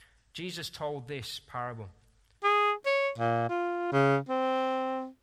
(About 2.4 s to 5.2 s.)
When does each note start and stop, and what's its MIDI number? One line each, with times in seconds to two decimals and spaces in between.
2.44 2.72 68
2.86 3.11 73
3.18 3.45 46
3.49 3.89 65
3.92 4.18 49
4.29 5.08 60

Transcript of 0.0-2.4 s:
Jesus told this parable.